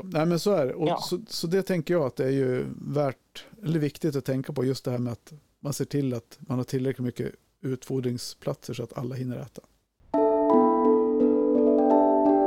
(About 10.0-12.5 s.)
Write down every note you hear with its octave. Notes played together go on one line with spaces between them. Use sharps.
D4 A4 E5 A5
B3 E4 A4 G5 B5
D4 A4
B3 D4 A4 B4
B3 D4 A4 D5
B4 E5
D5 G5
D4 G4 E5 A5
D4 G4 D5 G5